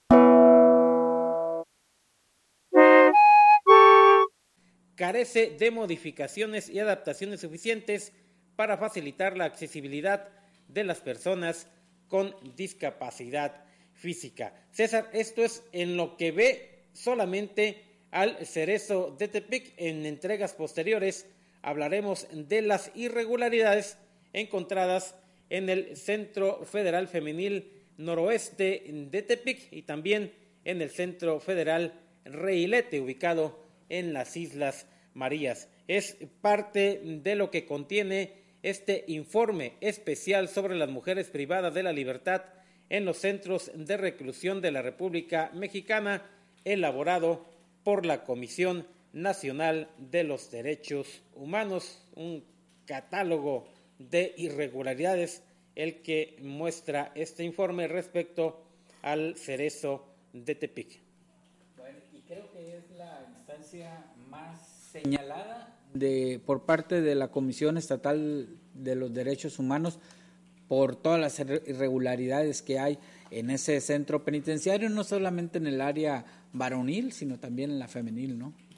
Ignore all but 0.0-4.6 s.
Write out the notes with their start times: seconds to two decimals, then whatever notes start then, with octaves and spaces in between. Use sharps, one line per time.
0.11 E3 B3 B4 C#5 E5
2.73 D#4 F#4 C5
3.12 G#5
3.67 G4 A4 C#6